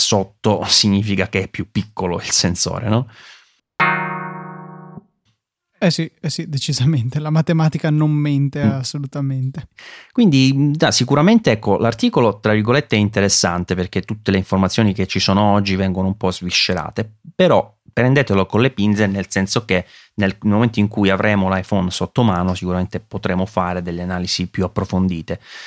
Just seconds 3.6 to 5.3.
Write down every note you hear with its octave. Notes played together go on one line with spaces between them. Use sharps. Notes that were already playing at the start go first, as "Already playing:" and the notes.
D#3 F#3 D#4 F4 F#4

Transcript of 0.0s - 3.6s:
sotto significa che è più piccolo il sensore, no?